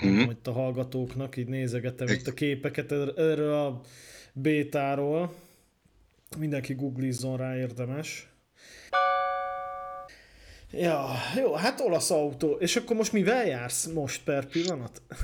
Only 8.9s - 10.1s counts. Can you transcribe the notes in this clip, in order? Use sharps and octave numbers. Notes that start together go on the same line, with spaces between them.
C#5 F#5 D6 F#6